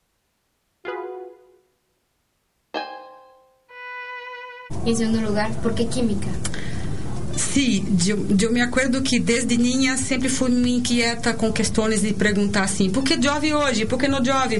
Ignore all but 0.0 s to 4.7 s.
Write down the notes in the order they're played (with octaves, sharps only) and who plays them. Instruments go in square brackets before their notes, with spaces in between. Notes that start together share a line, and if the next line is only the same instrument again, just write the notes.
[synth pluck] F4 G#4 B4 [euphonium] F#4
[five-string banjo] C5 G5 G#5
[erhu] B4